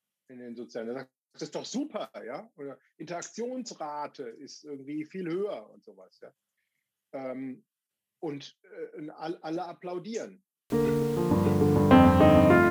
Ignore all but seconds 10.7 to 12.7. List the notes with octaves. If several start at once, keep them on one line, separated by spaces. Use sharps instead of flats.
D3 A#3
D3
D3
F3
G2
D3
D3
G2
F2 C4
F2
D3 D#4
F2
A3 F4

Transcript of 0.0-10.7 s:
in den sozialen. Das ist doch super, ja? Oder Interaktionsrate ist irgendwie viel höher und sowas, ja. Ähm, und äh, alle applaudieren.